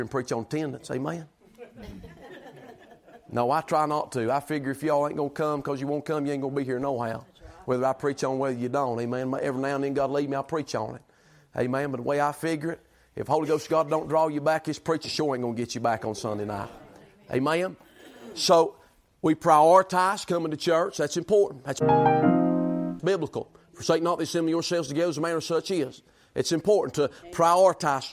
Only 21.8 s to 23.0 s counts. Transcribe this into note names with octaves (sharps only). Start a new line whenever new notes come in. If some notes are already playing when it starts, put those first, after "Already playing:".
Already playing: C3 D#3 A#3 D#4
G#5
G5
F3 C4 D#4 F5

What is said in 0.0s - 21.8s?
and preach on attendance. Amen. no, I try not to. I figure if y'all ain't going to come because you won't come, you ain't going to be here no how. Whether I preach on whether you don't. Amen. Every now and then God lead me, I preach on it. Amen. But the way I figure it, if Holy Ghost God don't draw you back, His preacher sure ain't going to get you back on Sunday night. Amen. So we prioritize coming to church. That's important. That's